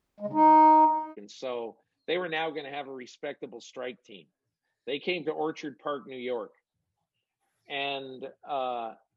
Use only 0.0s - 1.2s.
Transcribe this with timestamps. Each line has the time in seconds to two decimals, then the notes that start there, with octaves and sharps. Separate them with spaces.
0.20 G#3
0.27 C#3
0.33 D#4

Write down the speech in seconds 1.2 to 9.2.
And so they were now going to have a respectable strike team. They came to Orchard Park, New York. And uh,